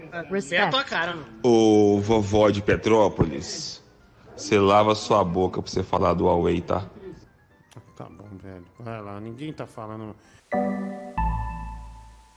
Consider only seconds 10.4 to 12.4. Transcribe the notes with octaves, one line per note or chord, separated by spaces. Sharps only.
G3 B3 D5 B6
A1 A5 B5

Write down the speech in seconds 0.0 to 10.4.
É a tua cara, mano. Ô vovó de Petrópolis, você lava sua boca pra você falar do Huawei, tá? Tá bom, velho. Vai lá, ninguém tá falando.